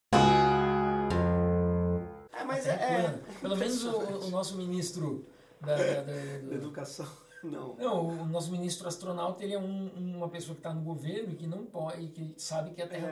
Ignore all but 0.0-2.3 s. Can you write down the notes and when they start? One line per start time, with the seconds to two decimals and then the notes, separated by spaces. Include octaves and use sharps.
0.13 C#2 G#3 F#4 G#4
1.10 F2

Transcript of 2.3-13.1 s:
É, mas é, é, Pelo menos o, o, nosso ministro da, da, da, da educação. Não. não, o nosso ministro astronauta ele é um, uma pessoa que está no governo e que não pode, que sabe que a Terra é.